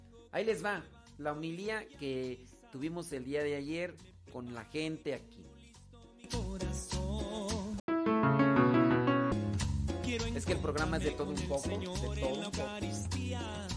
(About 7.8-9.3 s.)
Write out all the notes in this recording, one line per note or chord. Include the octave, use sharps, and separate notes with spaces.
E4
A3
C#3
C#4
B2
E4
B2
C#4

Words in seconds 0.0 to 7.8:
Ahí les va. La homilía que tuvimos el día de ayer con la gente aquí. corazón.